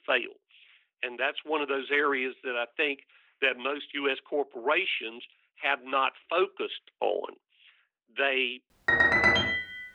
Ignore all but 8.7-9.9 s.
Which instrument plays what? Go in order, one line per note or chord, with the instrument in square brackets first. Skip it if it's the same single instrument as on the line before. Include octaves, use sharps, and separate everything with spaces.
[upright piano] A#6
A#6
B6
B6
G7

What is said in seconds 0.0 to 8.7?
fail. And that's one of those areas that I think that most U.S. corporations have not focused on. They